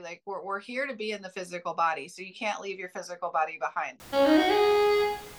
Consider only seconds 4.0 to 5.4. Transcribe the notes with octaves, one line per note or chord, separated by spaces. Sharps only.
C#4
D#4
F#4
G#4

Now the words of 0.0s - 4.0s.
Like we're we're here to be in the physical body, so you can't leave your physical body behind.